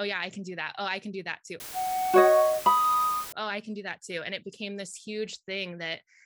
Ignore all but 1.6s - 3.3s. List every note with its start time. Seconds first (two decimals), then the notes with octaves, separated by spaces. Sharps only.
1.74 F#5
2.14 F#4 C#5 D#5
2.66 B5 D#6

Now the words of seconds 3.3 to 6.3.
Oh i can do that too. And it became this huge thing that